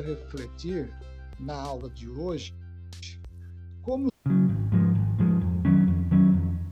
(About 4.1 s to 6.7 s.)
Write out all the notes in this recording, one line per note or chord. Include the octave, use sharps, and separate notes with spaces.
C#3 F#3
G#1
G#2 F3 G#3
G#1
G#2 F3 G#3
F2
D#3 F#3 C#4
F2
D#3 F#3 C#4
F2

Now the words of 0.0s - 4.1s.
refletir na aula de hoje como